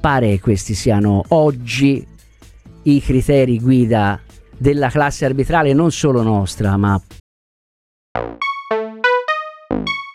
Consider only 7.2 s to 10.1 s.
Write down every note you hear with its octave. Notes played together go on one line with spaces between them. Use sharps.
A#1
C#6
A3
B4
D#5
G#1
C#6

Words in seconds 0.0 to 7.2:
pare che questi siano oggi i criteri guida della classe arbitrale non solo nostra, ma